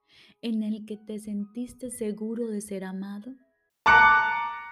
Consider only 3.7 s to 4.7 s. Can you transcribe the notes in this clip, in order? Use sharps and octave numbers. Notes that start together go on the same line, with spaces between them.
A5 A#5 D6 F#6 C#7